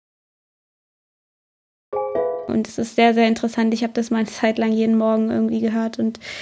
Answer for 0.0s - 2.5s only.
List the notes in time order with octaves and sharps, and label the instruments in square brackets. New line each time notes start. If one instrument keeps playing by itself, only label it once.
[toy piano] G#4 G#5 [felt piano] C5
[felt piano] B4 [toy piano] E5 F5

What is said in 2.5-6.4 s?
Und es ist sehr, sehr interessant. Ich habe das mal eine Zeit lang jeden Morgen irgendwie gehört und